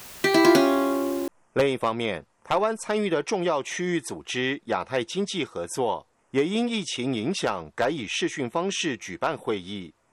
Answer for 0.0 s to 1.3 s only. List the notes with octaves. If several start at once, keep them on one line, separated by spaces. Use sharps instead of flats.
G4
E4
F4
C#4